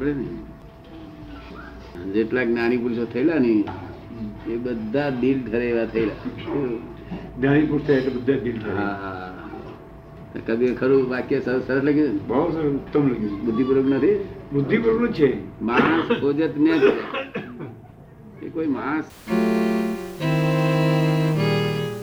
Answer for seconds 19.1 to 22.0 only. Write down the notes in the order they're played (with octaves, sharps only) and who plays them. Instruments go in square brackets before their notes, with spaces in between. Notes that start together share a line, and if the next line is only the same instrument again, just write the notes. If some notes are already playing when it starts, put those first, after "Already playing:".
[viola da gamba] F#3 F4 G4 [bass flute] A3
[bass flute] D#3 [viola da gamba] C4 E4 C5
[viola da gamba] A#2 G3 G#4